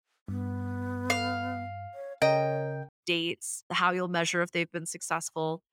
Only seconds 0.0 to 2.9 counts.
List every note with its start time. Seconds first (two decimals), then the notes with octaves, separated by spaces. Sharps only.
0.28 G2 B3
1.10 F5
1.94 C#5
2.22 C#3 A#4 C#5 D#5 G5